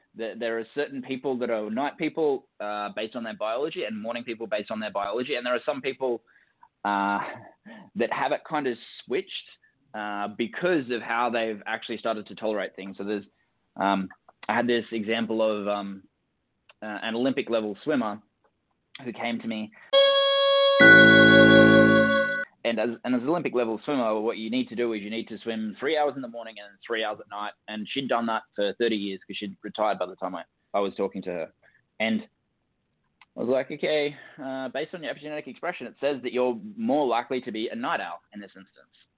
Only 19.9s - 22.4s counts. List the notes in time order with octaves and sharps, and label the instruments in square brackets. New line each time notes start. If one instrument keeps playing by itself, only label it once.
[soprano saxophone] C#5
[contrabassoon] A1 [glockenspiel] F#6 B6